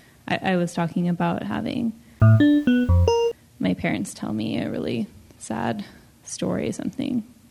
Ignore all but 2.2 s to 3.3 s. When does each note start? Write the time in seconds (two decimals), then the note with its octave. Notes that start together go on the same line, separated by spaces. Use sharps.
2.22 A2
2.40 D4
2.67 B3
2.89 F2
3.08 A#4